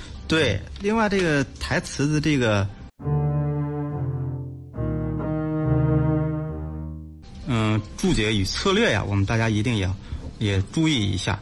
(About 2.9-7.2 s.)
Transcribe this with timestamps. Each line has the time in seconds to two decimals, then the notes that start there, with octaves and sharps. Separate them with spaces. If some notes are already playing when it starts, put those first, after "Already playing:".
3.02 D#2 D3
3.89 F2 C3
4.75 C2 A#2 D#3
5.18 D#3
5.61 D2 C3
6.47 D#2